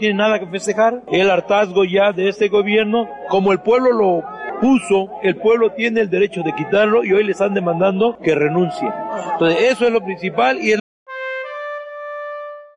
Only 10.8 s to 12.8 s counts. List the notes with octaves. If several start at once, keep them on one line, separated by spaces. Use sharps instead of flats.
C5
D5
D5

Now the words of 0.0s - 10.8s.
tiene nada que festejar. El hartazgo ya de este gobierno, como el pueblo lo puso, el pueblo tiene el derecho de quitarlo y hoy le están demandando que renuncie. Entonces eso es lo principal y es